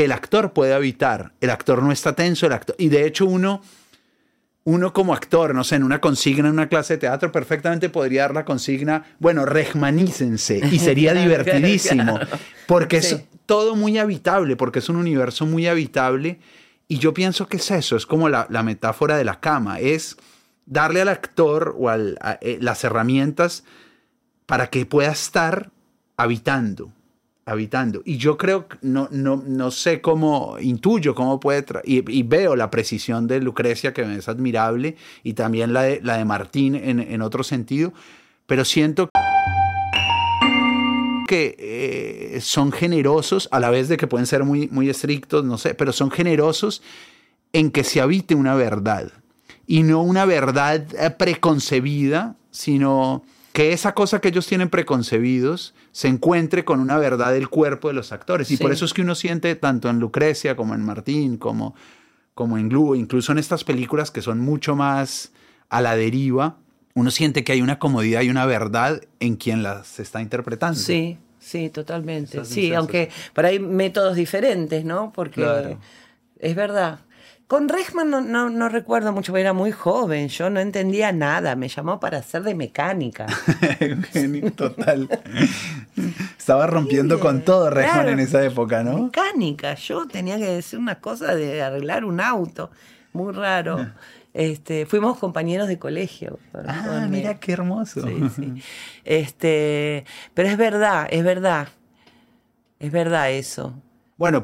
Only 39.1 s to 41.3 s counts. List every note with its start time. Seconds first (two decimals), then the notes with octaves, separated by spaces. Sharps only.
39.15 G5
39.47 F#2
39.93 E7 F7
40.10 A#5
40.41 B3 C#4 D6 C7 F7